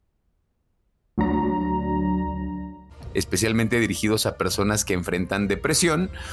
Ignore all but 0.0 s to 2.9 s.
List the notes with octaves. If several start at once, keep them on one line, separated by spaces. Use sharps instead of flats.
D2 F#3 D4 A#5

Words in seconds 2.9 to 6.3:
especialmente dirigidos a personas que enfrentan depresión